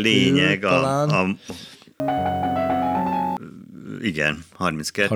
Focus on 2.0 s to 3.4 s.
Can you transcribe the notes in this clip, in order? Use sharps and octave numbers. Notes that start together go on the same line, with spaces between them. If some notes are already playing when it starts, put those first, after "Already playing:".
Already playing: C#3 D#5
F#5
F#2
F#5
C4 F#5
E5
C4 F#5
G#5
F#3 A5
A5
G#5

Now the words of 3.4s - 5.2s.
igen, 32.